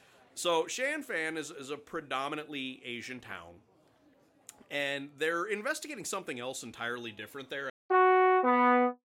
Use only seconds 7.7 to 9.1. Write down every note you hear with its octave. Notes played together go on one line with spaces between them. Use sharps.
F#4
B3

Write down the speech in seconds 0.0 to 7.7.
So Shan Fan is, is a predominantly Asian town, and they're investigating something else entirely different there.